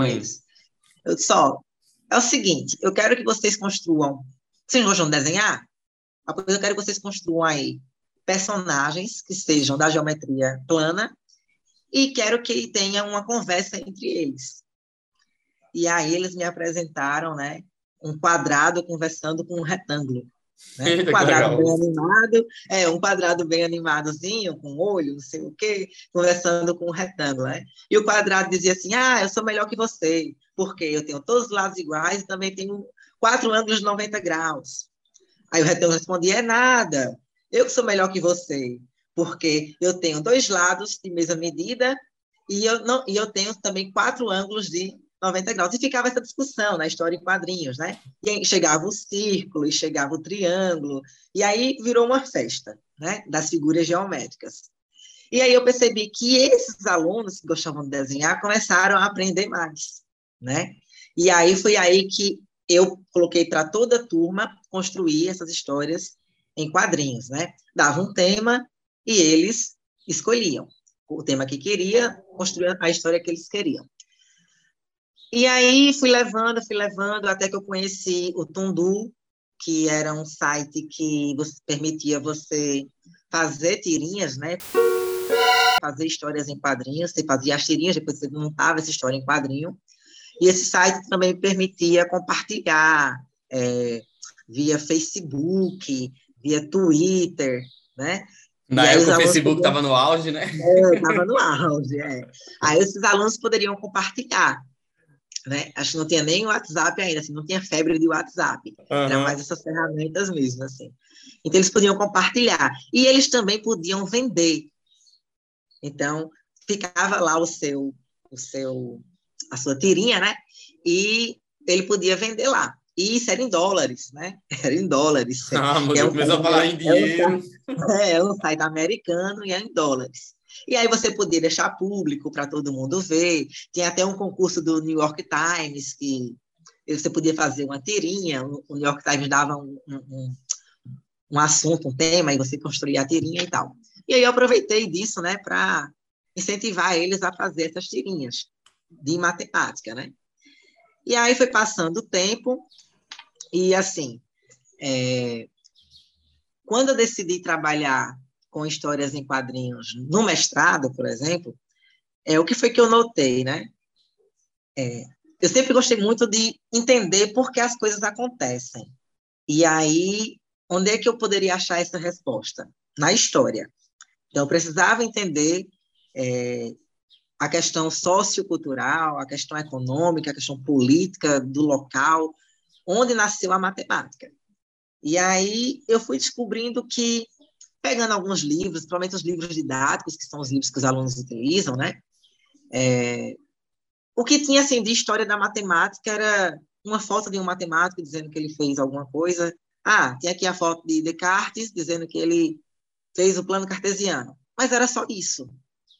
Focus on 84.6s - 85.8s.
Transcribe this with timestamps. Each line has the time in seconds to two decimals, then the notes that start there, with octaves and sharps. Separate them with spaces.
84.74 F#4 A#4
85.30 A#4 C#5 F#5 B5 F6